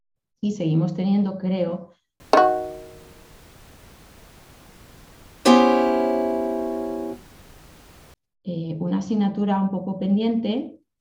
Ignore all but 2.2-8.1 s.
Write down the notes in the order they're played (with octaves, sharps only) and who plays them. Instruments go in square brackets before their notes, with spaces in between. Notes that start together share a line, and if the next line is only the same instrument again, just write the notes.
[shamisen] D#3 F#4
[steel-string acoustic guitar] B3 C#4 E4 G4 C5 C#5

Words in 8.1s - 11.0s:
eh, una asignatura un poco pendiente,